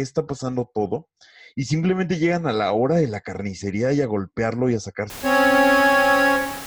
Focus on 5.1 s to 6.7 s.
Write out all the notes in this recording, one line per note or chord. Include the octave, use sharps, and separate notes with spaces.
C4 C#4 C#5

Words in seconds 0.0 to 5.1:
está pasando todo, y simplemente llegan a la hora de la carnicería y a golpearlo y a sacar